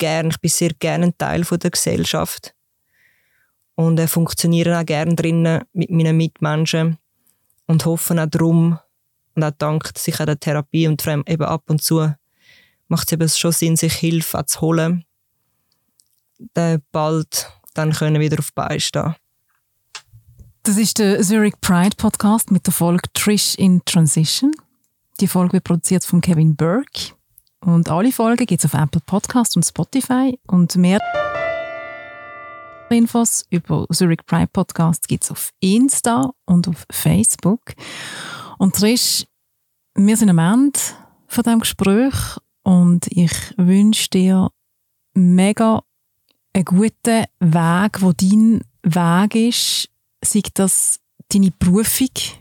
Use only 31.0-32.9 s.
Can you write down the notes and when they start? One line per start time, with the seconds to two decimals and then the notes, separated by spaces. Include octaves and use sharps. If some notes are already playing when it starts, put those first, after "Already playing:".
Already playing: F5
31.14 D5
31.35 E5